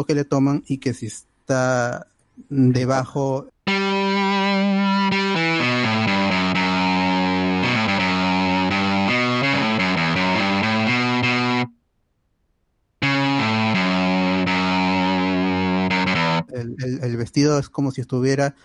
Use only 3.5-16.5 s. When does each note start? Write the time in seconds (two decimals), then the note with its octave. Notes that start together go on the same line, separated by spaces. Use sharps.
3.68 G3
5.12 G3
5.36 E3
5.60 B2
5.83 A2
6.07 G2
6.31 F#2
6.55 F#2
7.63 B2
7.75 A2
7.88 G2
7.99 F#2
8.71 G2
9.07 B2
9.43 C#3
9.53 G2
9.60 A2
9.79 F#2
9.97 E2
10.16 F#2
10.35 A2
10.39 G2
10.63 A2
10.87 B2
11.23 B2
13.03 C#3
13.38 A2
13.74 F#2
14.47 F#2
15.90 F#2
16.07 F#2
16.15 E2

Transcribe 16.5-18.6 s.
el, vestido es como si estuviera